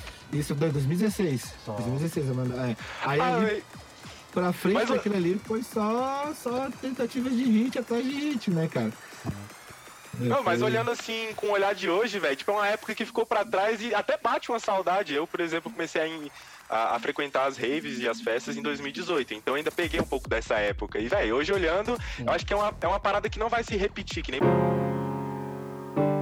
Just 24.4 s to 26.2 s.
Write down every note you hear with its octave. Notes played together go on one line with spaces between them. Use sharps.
F#2 C#3 F3 G#3 C4
D3 G3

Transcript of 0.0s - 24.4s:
Isso foi 2016. Só. 2016, mano. É. Aí ah, ali, pra frente mas, daquilo ali foi só, só tentativa de hit atrás de hit, né, cara? Não, mas olhando assim, com o olhar de hoje, velho, tipo, é uma época que ficou para trás e até bate uma saudade. Eu, por exemplo, comecei a, a, a, frequentar as raves e as festas em 2018. Então ainda peguei um pouco dessa época. E, velho, hoje olhando, Sim. eu acho que é uma, é uma parada que não vai se repetir, que nem